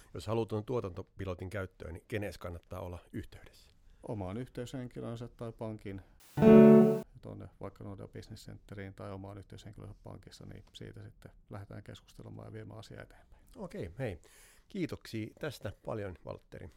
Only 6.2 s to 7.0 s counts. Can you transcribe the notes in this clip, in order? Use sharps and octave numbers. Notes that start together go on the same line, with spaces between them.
D3 F#3 A3 D4